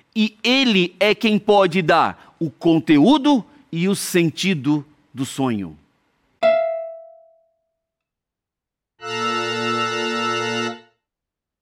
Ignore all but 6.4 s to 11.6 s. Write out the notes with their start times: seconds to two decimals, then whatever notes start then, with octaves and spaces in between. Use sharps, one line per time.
6.43 E5 F5
9.01 A#2 A4 F5 A#5 E6 F#6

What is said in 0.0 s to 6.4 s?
E Ele é quem pode dar o conteúdo e o sentido do sonho.